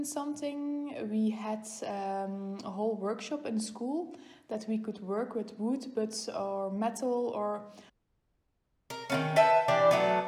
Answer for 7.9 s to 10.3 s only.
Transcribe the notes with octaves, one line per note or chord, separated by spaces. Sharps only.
A#4
D#3 B3 C#4
B4 E5 G5 A5
E3 D4 G4 D5
F#3 A3 B3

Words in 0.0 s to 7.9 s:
something, we had um, a whole workshop in school that we could work with wood, but or metal or